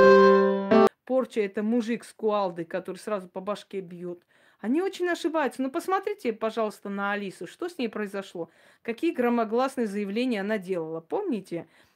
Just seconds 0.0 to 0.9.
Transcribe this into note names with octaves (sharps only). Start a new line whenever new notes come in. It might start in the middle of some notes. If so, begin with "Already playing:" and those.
Already playing: G3 C5
A3 G4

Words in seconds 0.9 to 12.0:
порча это мужик с куалдой, который сразу по башке бьет, они очень ошибаются. Ну, посмотрите, пожалуйста, на Алису, что с ней произошло, какие громогласные заявления она делала. Помните?